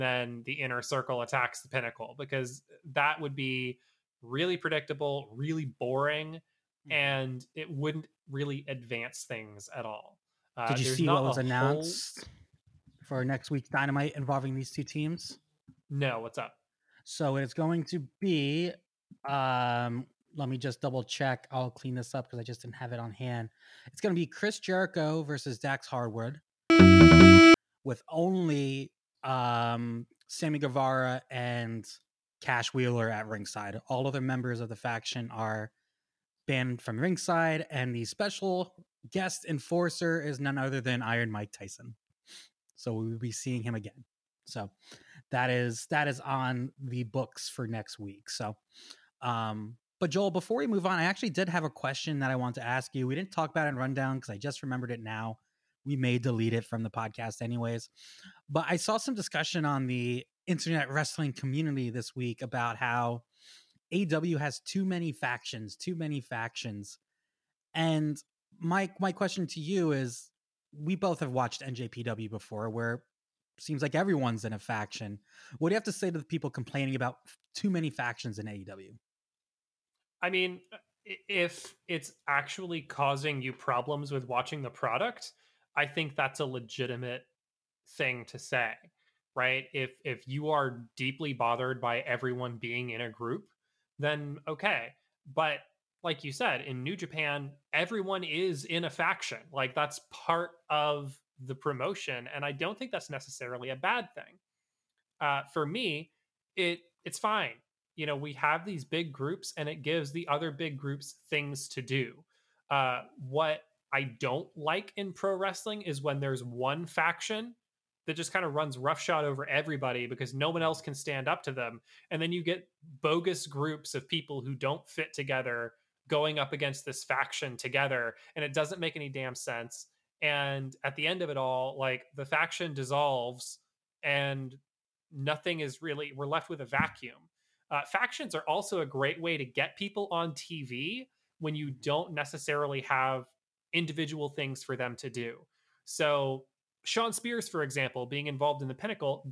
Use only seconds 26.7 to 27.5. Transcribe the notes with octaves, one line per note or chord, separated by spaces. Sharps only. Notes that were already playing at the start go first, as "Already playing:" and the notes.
Already playing: E4
F#2
E2
E2
F#2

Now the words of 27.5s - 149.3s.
with only um Sammy Guevara and Cash Wheeler at ringside. All other members of the faction are banned from ringside, and the special guest enforcer is none other than Iron Mike Tyson. So we will be seeing him again. So that is that is on the books for next week. So um but Joel, before we move on, I actually did have a question that I want to ask you. We didn't talk about it in rundown because I just remembered it now. We may delete it from the podcast anyways. But I saw some discussion on the internet wrestling community this week about how AW has too many factions, too many factions. And my my question to you is we both have watched NJPW before where seems like everyone's in a faction. What do you have to say to the people complaining about too many factions in AEW? I mean, if it's actually causing you problems with watching the product, I think that's a legitimate thing to say, right? If if you are deeply bothered by everyone being in a group, then okay. But like you said, in New Japan, everyone is in a faction. Like that's part of the promotion, and I don't think that's necessarily a bad thing. Uh, for me, it it's fine. You know, we have these big groups, and it gives the other big groups things to do. Uh, what I don't like in pro wrestling is when there's one faction that just kind of runs roughshod over everybody because no one else can stand up to them. And then you get bogus groups of people who don't fit together going up against this faction together. And it doesn't make any damn sense. And at the end of it all, like the faction dissolves and nothing is really, we're left with a vacuum. Uh, factions are also a great way to get people on TV when you don't necessarily have individual things for them to do. So, Shawn Spears, for example, being involved in the Pinnacle